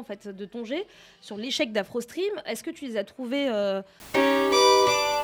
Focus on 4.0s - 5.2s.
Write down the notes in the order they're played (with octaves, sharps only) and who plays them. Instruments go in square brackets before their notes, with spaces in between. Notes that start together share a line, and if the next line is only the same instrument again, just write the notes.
[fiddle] C#4 [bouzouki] D#4 G4
[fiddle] B4 D6
[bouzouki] D4 [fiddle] D6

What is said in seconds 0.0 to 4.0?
fait de ton G sur l'échec d'AfroStream, est-ce que tu les as trouvés euh,